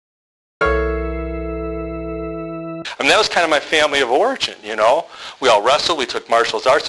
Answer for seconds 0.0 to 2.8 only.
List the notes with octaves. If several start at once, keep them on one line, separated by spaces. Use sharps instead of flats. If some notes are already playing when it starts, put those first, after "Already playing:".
B1 E3 A4 A#4 C#5 E5 F6 C7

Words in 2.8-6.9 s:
I mean, that was kind of my family of origin, you know. We all wrestled. We took martial arts.